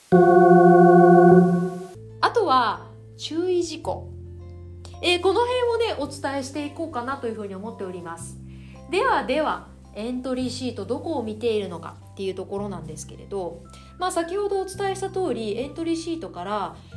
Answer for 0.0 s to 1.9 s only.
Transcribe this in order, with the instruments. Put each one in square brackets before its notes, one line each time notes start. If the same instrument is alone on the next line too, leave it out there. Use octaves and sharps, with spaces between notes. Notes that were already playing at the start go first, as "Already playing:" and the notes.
[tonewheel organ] F3 F#4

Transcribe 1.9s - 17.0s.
あとは注意事項。えー、この辺をね、お伝えしていこうかなというふうに思っております。ではでは、エントリーシートどこを見ているのかっていうところなんですけれど、まあ先ほどお伝えした通り、エントリーシートから